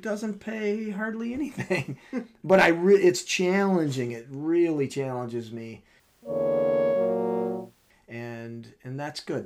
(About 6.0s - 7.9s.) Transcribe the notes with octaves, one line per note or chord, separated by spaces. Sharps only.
E2 D3 A#3 C#5
A#2 F#3 A#3